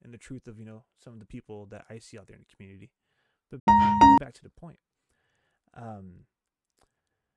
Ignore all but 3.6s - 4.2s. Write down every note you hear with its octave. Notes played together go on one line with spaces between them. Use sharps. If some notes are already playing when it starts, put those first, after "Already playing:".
G#3 A#5
C#4 A#5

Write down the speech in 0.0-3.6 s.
and the truth of, you know, some of the people that I see out there in the community. But